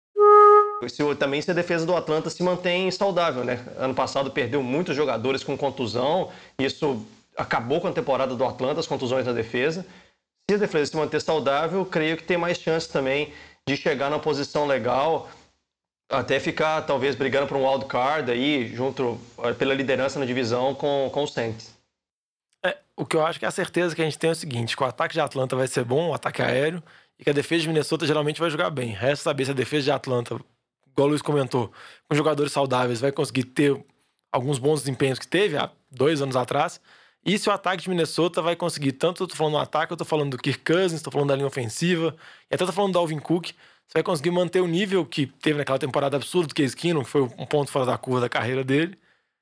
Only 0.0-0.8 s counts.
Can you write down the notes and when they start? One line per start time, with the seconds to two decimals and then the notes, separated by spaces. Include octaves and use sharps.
0.16 G#4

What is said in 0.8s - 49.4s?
Se, também se a defesa do Atlanta se mantém saudável, né? Ano passado perdeu muitos jogadores com contusão, isso acabou com a temporada do Atlanta, as contusões na defesa. Se a defesa se manter saudável, creio que tem mais chance também de chegar na posição legal, até ficar talvez brigando por um wild card aí, junto pela liderança na divisão com, com o Saints. É, o que eu acho que é a certeza que a gente tem é o seguinte: que o ataque de Atlanta vai ser bom, o ataque aéreo, e que a defesa de Minnesota geralmente vai jogar bem. Resta saber se a defesa de Atlanta, igual o Luiz comentou, com jogadores saudáveis, vai conseguir ter alguns bons desempenhos que teve há dois anos atrás. E se o ataque de Minnesota vai conseguir, tanto eu tô falando do ataque, eu tô falando do Kirk Cousins, tô falando da linha ofensiva, e até tô falando do Alvin Cook, vai conseguir manter o nível que teve naquela temporada absurda do Case Keenum, que foi um ponto fora da curva da carreira dele,